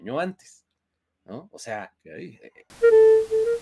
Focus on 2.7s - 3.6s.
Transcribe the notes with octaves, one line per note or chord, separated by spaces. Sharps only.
A#4
A4
A4
A#4